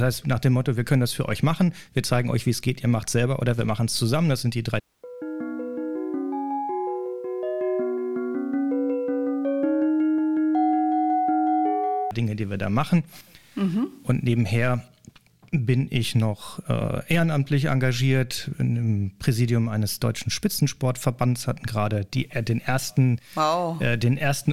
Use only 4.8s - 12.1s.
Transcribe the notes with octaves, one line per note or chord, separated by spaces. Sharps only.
B4
D#4
B3
B4
D#4
F#4
C#4
G#5
G#5
F#4
B4
B4
F#4
D#5
F#4
B3
F#4
B3
C#4
C#4
B4
B4
C#4
C#4
C#5
D#4
D#4
D#4
D#4
D#4
F#5
D#4
F#5
F#5
D#4
F#5
G#4
F#5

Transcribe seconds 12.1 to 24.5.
Dinge, die wir da machen. Mhm. Und nebenher bin ich noch äh, ehrenamtlich engagiert im Präsidium eines deutschen Spitzensportverbands, hatten gerade die, äh, den ersten, wow. äh, den ersten